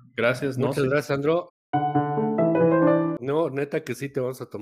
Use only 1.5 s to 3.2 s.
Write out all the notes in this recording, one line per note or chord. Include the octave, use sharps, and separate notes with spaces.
D3 F#5
D3
A3
E3 E5
B4
E3
C5
D4
D5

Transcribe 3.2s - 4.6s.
No, neta que sí te vamos a tomar.